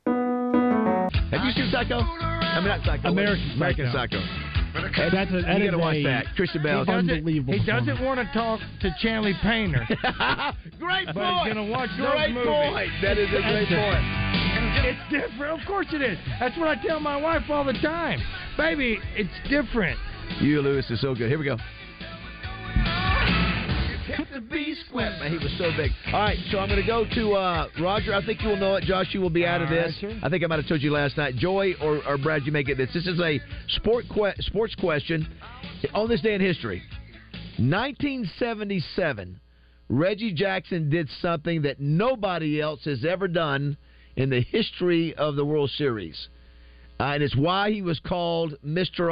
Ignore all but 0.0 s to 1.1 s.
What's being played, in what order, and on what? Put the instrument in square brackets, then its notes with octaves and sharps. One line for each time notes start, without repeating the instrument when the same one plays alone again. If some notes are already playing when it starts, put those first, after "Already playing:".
[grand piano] B3
B3
A3
F#3